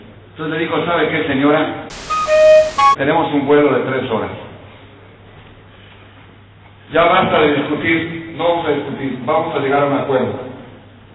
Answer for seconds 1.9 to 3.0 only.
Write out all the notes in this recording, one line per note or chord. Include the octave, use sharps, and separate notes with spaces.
D#6
D#5
G#5 C#6